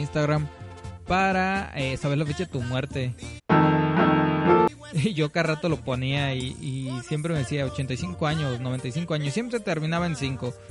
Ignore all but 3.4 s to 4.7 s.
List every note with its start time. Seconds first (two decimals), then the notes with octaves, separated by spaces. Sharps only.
3.49 F2 D#3 A3
3.97 F2 D#3 A3
4.45 F3 A#3 F4 A4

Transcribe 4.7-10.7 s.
Y yo cada rato lo ponía y, siempre me decía 85 años, 95 años, siempre terminaba en 5.